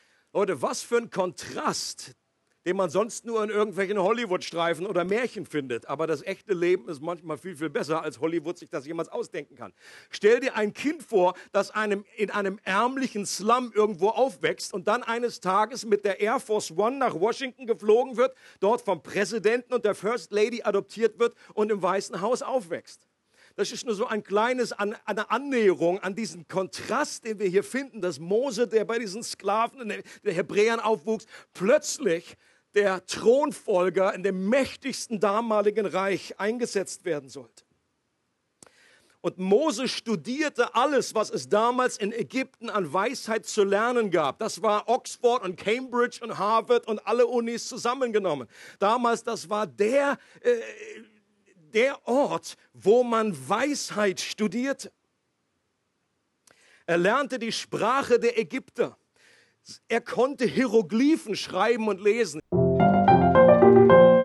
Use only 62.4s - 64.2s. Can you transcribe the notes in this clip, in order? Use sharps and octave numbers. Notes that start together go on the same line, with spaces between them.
F2 C3
G1 F5
F5
F2 C3 G5
F5
A#1 C5
D5
A#2 G4
G4
A#1 C5